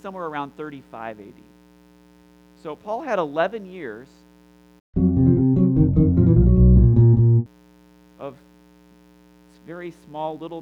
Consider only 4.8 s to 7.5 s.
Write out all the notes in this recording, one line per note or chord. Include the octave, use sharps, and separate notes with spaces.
F2 F#3
C3
F3
C3
C3 F#3
F#1 D#3
F2 D#3
A#2 F3
E3
B1 F3
F#3
B1
A#2
A#2
A#2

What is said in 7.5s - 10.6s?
of very small little